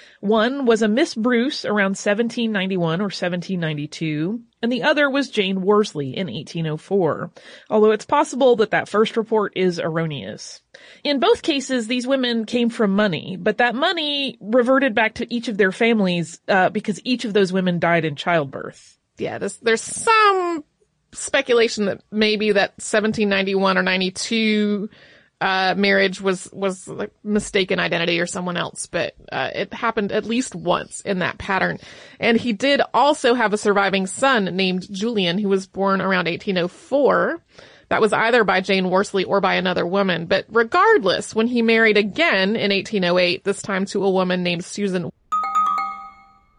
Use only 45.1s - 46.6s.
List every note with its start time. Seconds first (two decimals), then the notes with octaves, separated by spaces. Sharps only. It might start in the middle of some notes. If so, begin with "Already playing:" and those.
45.32 D#6
45.44 G5
45.55 D#6
45.66 D6
45.78 G5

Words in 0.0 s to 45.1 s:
One was a Miss Bruce around 1791 or 1792, and the other was Jane Worsley in 1804, although it's possible that that first report is erroneous. In both cases, these women came from money, but that money reverted back to each of their families uh, because each of those women died in childbirth. Yeah, there's, there's some speculation that maybe that 1791 or 92 uh, marriage was was like mistaken identity or someone else, but uh, it happened at least once in that pattern. And he did also have a surviving son named Julian, who was born around 1804. That was either by Jane Worsley or by another woman. But regardless, when he married again in 1808, this time to a woman named Susan